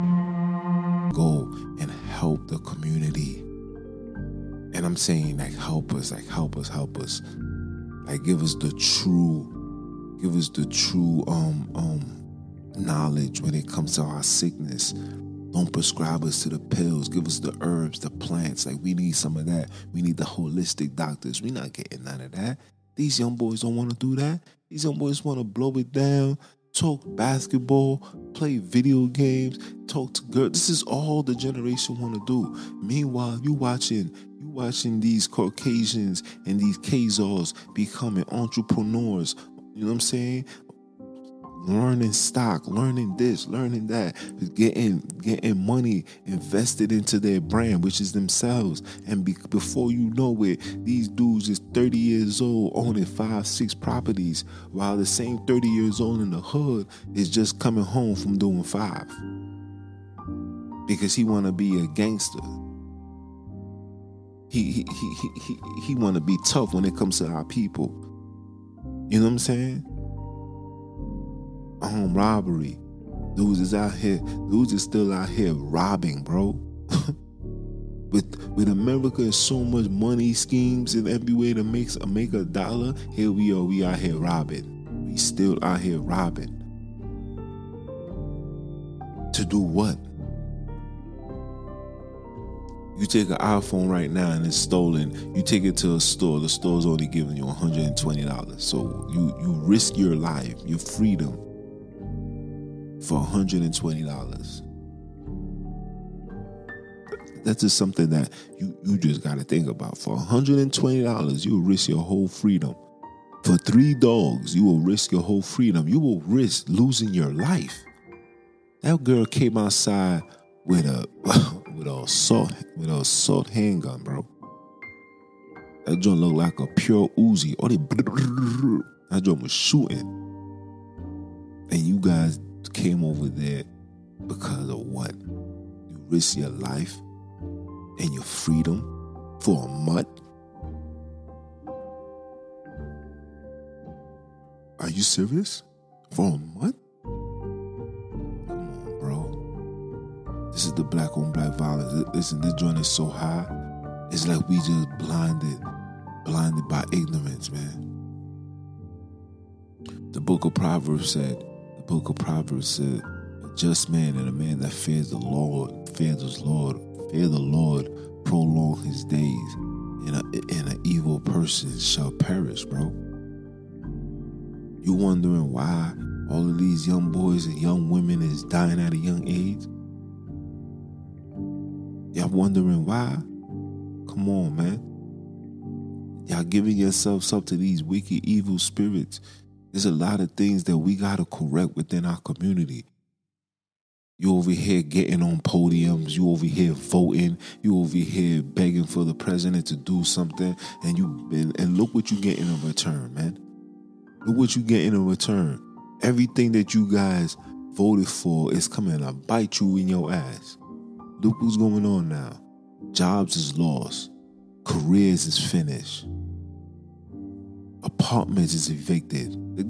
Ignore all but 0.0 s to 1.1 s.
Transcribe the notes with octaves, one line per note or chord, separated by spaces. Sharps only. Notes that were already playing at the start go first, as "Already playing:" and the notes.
Already playing: F3
F3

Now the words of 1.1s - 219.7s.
go and help the community. And I'm saying, like, help us, like, help us, help us. Like, give us the true, give us the true um um knowledge when it comes to our sickness don't prescribe us to the pills. Give us the herbs, the plants. Like we need some of that. We need the holistic doctors. We're not getting none of that. These young boys don't want to do that. These young boys want to blow it down, talk basketball, play video games, talk to girls. This is all the generation want to do. Meanwhile, you watching you watching these Caucasians and these Khazars becoming entrepreneurs. You know what I'm saying? Learning stock, learning this, learning that, getting getting money invested into their brand, which is themselves. And be, before you know it, these dudes is 30 years old owning five, six properties, while the same 30 years old in the hood is just coming home from doing five because he want to be a gangster. He he he he he, want to be tough when it comes to our people. You know what I'm saying? Armed robbery. Dudes is out here, dudes is still out here robbing, bro. with with America and so much money schemes and every way to make make a dollar, here we are, we out here robbing. We still out here robbing. To do what? You take an iPhone right now and it's stolen. You take it to a store. The store's only giving you $120. So you you risk your life, your freedom for $120. That's just something that you, you just got to think about. For $120, you will risk your whole freedom. For three dogs, you will risk your whole freedom. You will risk losing your life. That girl came outside with a with a assault with a assault handgun, bro. That joint looked like a pure Uzi. All they that joint was shooting, and you guys came over there because of what? You risk your life and your freedom for a month? Are you serious? For a month? Come on, bro. This is the black on black violence. Listen, this joint is so high. It's like we just blinded, blinded by ignorance, man. The book of Proverbs said, the book of Proverbs said, a just man and a man that fears the Lord, fears his Lord, fear the Lord, prolong his days, and, a, and an evil person shall perish, bro. You wondering why all of these young boys and young women is dying at a young age? Y'all wondering why? Come on, man. Y'all giving yourselves up to these wicked, evil spirits. There's a lot of things that we got to correct within our community. You over here getting on podiums, you over here voting, you over here begging for the president to do something, and you and, and look what you get in return, man. Look what you get in return. Everything that you guys voted for is coming to bite you in your ass. Look what's going on now. Jobs is lost. Careers is finished. Apartments is evicted.